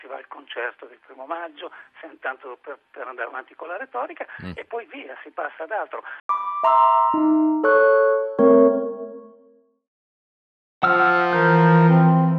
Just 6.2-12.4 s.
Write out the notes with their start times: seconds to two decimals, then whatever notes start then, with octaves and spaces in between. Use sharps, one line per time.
6.29 B5 D6
6.64 E5 A#5 C6 D6 E6
7.14 D#4
7.64 A4 C#5 C#6 F#6
8.39 A3 C4 A#4 C#5 C#6
10.83 F3 F#5 E6 F6
11.33 E3 A#4 G6
11.89 C4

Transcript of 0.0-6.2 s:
si va al concerto del primo maggio, se- tanto per, per andare avanti con la retorica e poi via, si passa ad altro.